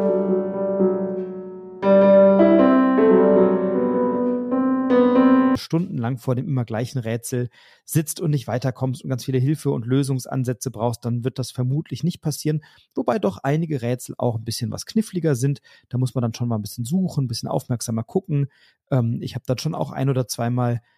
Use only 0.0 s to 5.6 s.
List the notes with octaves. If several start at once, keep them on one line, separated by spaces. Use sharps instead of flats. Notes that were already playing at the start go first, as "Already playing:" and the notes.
Already playing: G3 A3
F#3
F#3
G3
F#3
G3
G3
E4
C4
A3
F#3
G3
F#3
G3
B3
B3
B3
C4
B3
C4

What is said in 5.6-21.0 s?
stundenlang vor dem immer gleichen Rätsel sitzt und nicht weiterkommst und ganz viele Hilfe und Lösungsansätze brauchst, dann wird das vermutlich nicht passieren. Wobei doch einige Rätsel auch ein bisschen was kniffliger sind. Da muss man dann schon mal ein bisschen suchen, ein bisschen aufmerksamer gucken. Ähm, ich habe dann schon auch ein oder zweimal